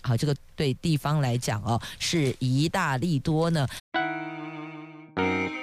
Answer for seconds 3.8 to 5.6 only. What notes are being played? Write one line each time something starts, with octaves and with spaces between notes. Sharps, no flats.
D#3 E4 F#5
F#2 C4 D#4 A#4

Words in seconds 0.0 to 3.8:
好，这个。对地方来讲哦，是一大利多呢。